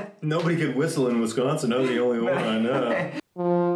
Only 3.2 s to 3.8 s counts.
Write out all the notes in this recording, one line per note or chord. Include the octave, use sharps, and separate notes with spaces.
F3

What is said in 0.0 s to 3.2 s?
Nobody could whistle in Wisconsin. I was the only one I know.